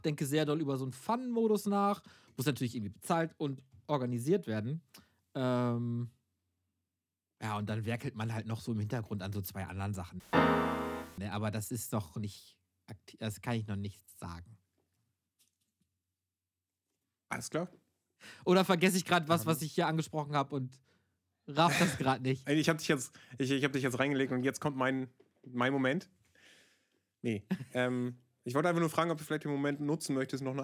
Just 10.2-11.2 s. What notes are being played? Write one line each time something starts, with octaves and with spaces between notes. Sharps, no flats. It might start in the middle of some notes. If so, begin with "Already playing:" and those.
E2 E3 G#3 A#3 C4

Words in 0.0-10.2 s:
Denke sehr doll über so einen Fun-Modus nach. Muss natürlich irgendwie bezahlt und organisiert werden. Ähm, ja, und dann werkelt man halt noch so im Hintergrund an so zwei anderen Sachen,